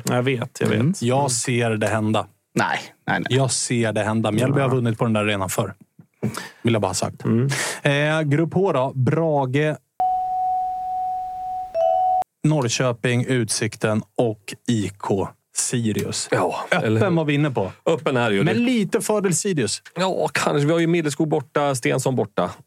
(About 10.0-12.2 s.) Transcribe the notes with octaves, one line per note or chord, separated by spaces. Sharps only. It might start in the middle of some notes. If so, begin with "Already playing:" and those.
Already playing: F#5
E5
F#5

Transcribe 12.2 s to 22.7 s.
Norrköping, Utsikten och IK Sirius. Ja, Öppen var vi inne på. Öppen är ju. Men lite fördel Sirius. Ja, kanske. Vi har ju Middelskog borta, Stensson borta.